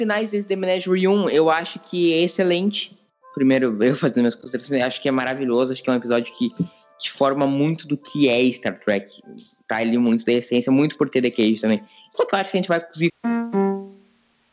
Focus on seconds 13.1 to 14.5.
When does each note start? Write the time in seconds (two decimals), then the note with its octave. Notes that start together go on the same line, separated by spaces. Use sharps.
13.24 A#3
13.53 G3